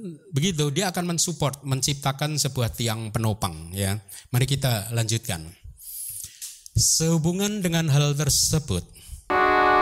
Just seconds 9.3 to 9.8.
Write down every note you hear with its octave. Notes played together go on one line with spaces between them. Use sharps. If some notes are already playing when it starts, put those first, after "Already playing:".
Already playing: G#3 D4 F#4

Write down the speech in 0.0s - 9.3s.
begitu dia akan mensupport, menciptakan sebuah tiang penopang ya. Mari kita lanjutkan. Sehubungan dengan hal tersebut,